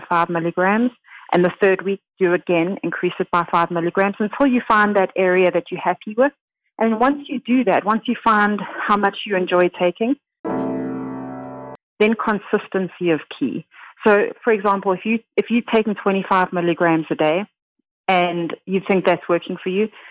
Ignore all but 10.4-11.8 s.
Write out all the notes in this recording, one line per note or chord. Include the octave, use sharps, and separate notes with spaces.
C2 C3 F#3 A3 E4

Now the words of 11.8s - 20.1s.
then consistency is key. So, for example, if you if you're taking 25 milligrams a day and you think that's working for you,